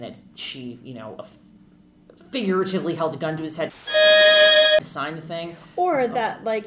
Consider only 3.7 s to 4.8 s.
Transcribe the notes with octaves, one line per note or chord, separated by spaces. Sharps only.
D#5 G#6